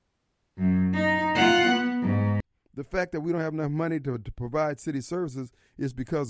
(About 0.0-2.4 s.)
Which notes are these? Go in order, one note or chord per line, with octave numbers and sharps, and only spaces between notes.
F#2
D#4
F4 F#5
B3
G#2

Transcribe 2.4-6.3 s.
the fact that we don't have enough money to, to provide city services is because